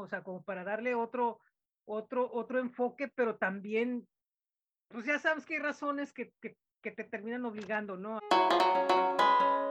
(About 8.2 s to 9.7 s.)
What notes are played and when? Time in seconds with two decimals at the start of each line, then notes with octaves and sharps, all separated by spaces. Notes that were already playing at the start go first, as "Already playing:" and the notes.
Already playing: G#4
8.31 F#3 E4
8.50 F3 G#4
8.60 F#3
8.75 C#4
8.89 F#3
8.96 C#4
9.19 G#3 B4
9.40 C#4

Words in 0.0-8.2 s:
O sea, como para darle otro, otro, otro enfoque, pero también, pues ya sabes que hay razones que, que, que te terminan obligando, ¿no?